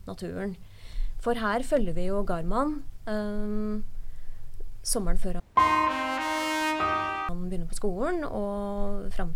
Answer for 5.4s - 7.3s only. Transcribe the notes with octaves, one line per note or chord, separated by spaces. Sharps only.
D#4 C6
C4
D#4
G4 D#6